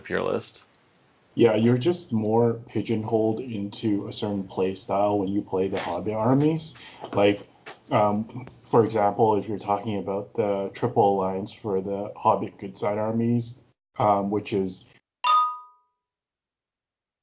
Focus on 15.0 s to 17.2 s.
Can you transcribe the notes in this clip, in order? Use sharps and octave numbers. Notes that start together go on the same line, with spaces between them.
B5 D#6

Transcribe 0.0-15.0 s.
Pure List. Yeah, you're just more pigeonholed into a certain play style when you play the Hobbit armies. Like, um, for example, if you're talking about the Triple Alliance for the Hobbit Good Side armies, um, which is